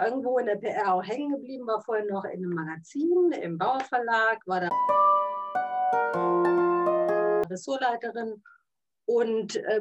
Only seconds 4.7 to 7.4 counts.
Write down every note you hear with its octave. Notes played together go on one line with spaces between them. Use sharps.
B5
D5
F#5
A#4
F3
A5
F4
D#5
G#4